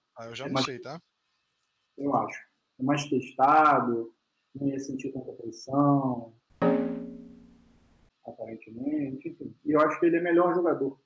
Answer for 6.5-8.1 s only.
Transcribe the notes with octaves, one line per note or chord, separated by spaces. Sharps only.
F3 A#3 C4 C#4 G#4 C#5